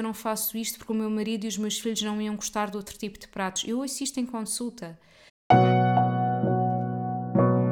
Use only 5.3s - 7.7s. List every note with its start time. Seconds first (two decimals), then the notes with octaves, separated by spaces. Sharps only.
5.50 B2 F#3 F#5
5.97 F#5
6.43 B2 F#3
7.35 B2 F#3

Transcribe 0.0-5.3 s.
não faço isto porque o meu marido e os meus filhos não iam gostar de outro tipo de pratos. Eu ouço isto em consulta.